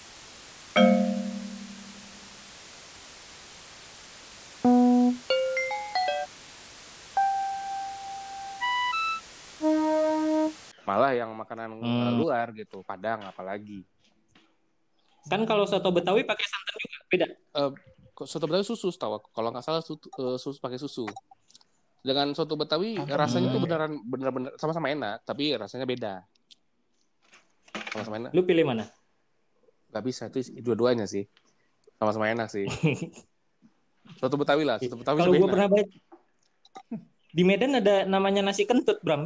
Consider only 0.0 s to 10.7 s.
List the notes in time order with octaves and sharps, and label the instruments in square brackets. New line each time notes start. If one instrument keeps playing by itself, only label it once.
[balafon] G3 G#3 A#3 C5
[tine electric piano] B3
[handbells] C5
C7
G#5
F#5
D5
[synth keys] G5
[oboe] B5
E6
[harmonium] D#4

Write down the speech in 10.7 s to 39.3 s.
malah yang makanan eh, Hmm. luar gitu, Padang apalagi. Kan kalau soto Betawi pakai santan juga beda. Kok soto Betawi susu tahu aku. Kalau nggak salah susu, eh, susu pakai susu. Dengan soto Betawi rasanya tuh beneran bener-bener sama-sama enak, tapi rasanya beda. Sama-sama enak. Lu pilih mana? Gak bisa itu dua-duanya sih. Sama-sama enak sih. Soto Betawi lah, soto Betawi Kalau gue pernah baca di Medan ada namanya nasi kentut, Bram.